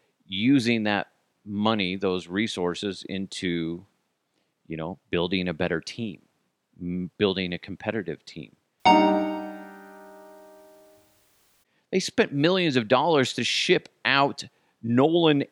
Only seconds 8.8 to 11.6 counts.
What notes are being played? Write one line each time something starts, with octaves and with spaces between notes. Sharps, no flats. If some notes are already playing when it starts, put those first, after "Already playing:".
G3 D4 D#4 F#5 A#5